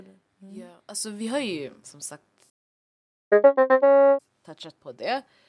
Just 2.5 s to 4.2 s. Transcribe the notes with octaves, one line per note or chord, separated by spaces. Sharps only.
G#3
C#4
C4
C4
C#4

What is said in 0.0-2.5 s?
Eller? Ja, alltså vi har ju som sagt